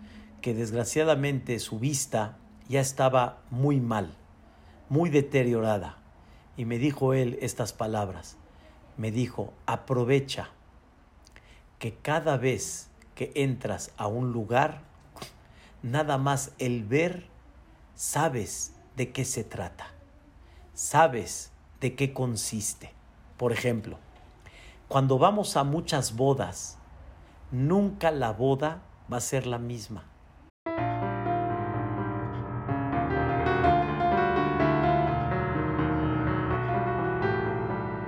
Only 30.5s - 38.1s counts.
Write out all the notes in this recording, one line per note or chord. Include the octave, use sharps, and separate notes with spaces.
E4
A#1 F4
G3
D#3 F4
G#2
A#1
G3
E1
E1
C#3
D#2 F4
G4
E1
F4
E1
F#4
D2 F4
F4
D2
F4
G3
F#4
D3 F#4
D2 E4
D2 F4
E1 F4
F#3
D#3
D#2
E1
F#3
B1 F#4
F4
G3
F#4
E3
F#4
A2 G4
B1
G3